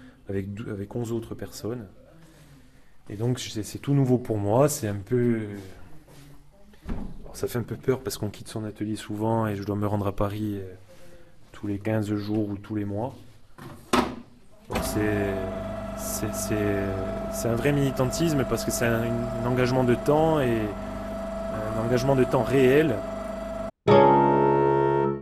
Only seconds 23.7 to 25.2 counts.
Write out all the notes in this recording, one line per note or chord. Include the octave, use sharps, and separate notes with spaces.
C#2 G#3 A3 C#4 D4 A4 A#4